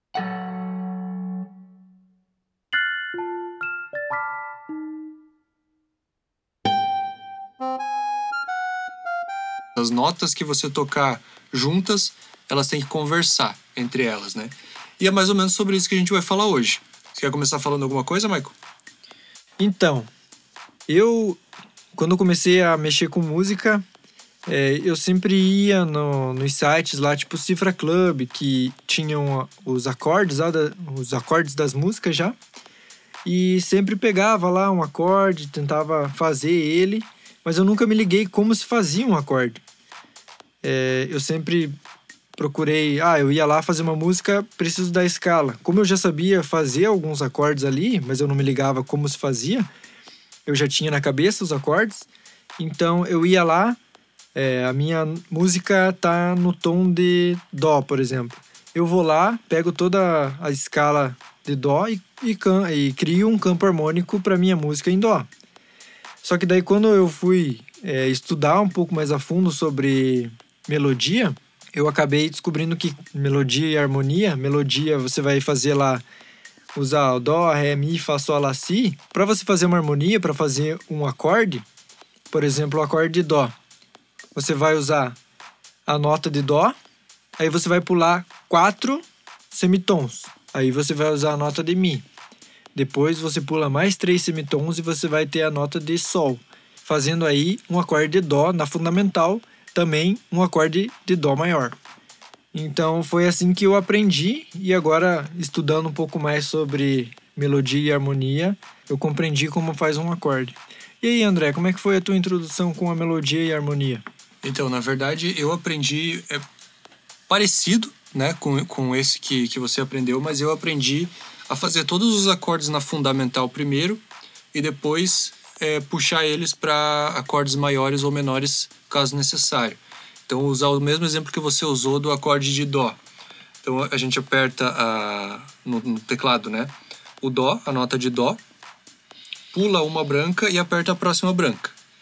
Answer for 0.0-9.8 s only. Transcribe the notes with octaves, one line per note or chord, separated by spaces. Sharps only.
F#3 A4 F#5
F6 F#6 A6 C7 F#7
F4 A5
F6 E7
D5 A6
A5 B5 D6 F6 B6
D#4
G5
C4
G#5
F6
F#5
F5
G5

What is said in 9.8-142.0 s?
As notas que você tocar juntas, elas têm que conversar entre elas, né? E é mais ou menos sobre isso que a gente vai falar hoje. Você quer começar falando alguma coisa, Michael? Então, eu, quando comecei a mexer com música, é, eu sempre ia no, nos sites lá, tipo Cifra Club, que tinham os acordes, lá da- os acordes das músicas já. E sempre pegava lá um acorde, tentava fazer ele, mas eu nunca me liguei como se fazia um acorde. É, eu sempre procurei, ah, eu ia lá fazer uma música, preciso da escala. Como eu já sabia fazer alguns acordes ali, mas eu não me ligava como se fazia, eu já tinha na cabeça os acordes, então eu ia lá, é, a minha música tá no tom de dó, por exemplo. Eu vou lá, pego toda a escala de dó e, e, e crio um campo harmônico para minha música em dó. Só que daí quando eu fui é, estudar um pouco mais a fundo sobre melodia, eu acabei descobrindo que melodia e harmonia, melodia você vai fazer lá usar o dó, ré, mi, fá, sol, lá, si. Para você fazer uma harmonia, para fazer um acorde, por exemplo, o acorde de dó, você vai usar a nota de dó, aí você vai pular quatro semitons. Aí você vai usar a nota de mi. Depois você pula mais três semitons e você vai ter a nota de sol, fazendo aí um acorde de dó na fundamental, também um acorde de dó maior. Então foi assim que eu aprendi e agora estudando um pouco mais sobre melodia e harmonia, eu compreendi como faz um acorde. E aí, André, como é que foi a tua introdução com a melodia e a harmonia? Então, na verdade, eu aprendi é, parecido né, com, com esse que, que você aprendeu, mas eu aprendi a fazer todos os acordes na fundamental primeiro e depois é, puxar eles para acordes maiores ou menores, caso necessário. Então, usar o mesmo exemplo que você usou do acorde de Dó. Então, a gente aperta a, no, no teclado, né? O Dó, a nota de Dó, pula uma branca e aperta a próxima branca.